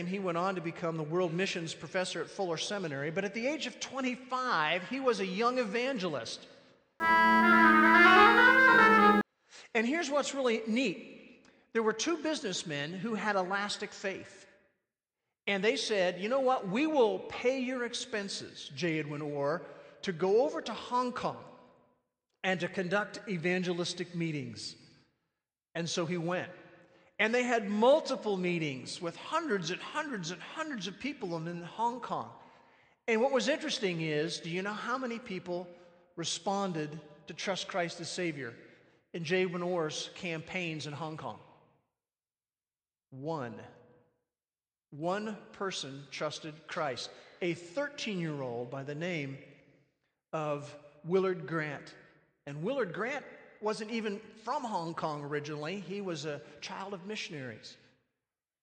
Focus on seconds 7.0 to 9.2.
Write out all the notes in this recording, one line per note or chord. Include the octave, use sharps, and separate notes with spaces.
A2 F#3 A3 E4
F4
E4
D#4
D#4
E4
F4
F#4
G#4
A#4
B4
C5
C5
G#2 E3 G3 A#4
A4
A4
G#4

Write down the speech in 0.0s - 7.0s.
He went on to become the world missions professor at Fuller Seminary, but at the age of 25, he was a young evangelist.